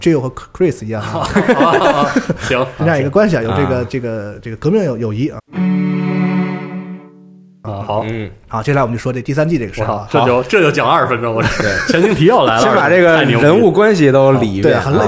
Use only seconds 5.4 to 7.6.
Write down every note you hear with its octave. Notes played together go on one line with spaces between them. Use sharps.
D3 F#3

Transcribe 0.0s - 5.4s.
Jill 和 Chris 一样。啊，啊行， 这样一个关系啊，有这个啊。这个这个革命友友谊啊。